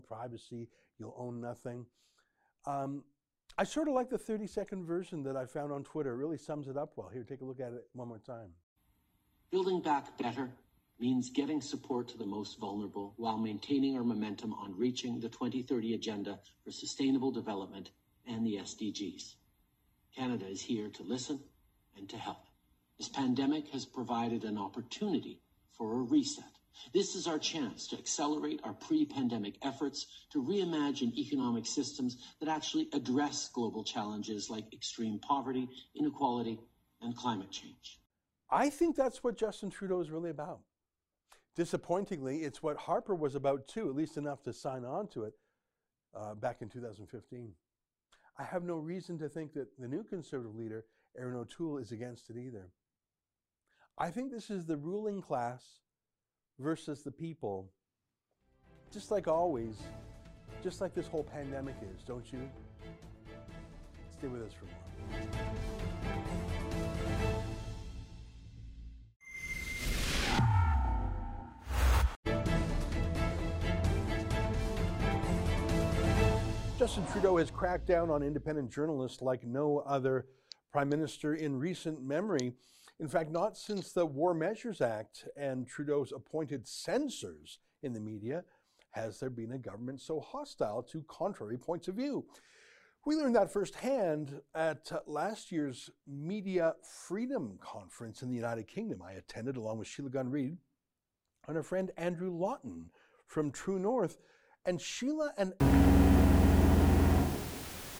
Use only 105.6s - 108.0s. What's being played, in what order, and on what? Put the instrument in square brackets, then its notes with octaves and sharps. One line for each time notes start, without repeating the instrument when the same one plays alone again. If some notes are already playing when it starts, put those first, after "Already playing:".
[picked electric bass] E1 B1 C#3